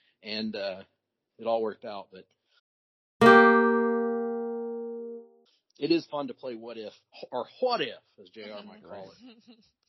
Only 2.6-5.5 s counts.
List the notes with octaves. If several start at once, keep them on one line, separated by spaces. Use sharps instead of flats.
A#3 G4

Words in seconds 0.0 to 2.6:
And, uh, it all worked out, but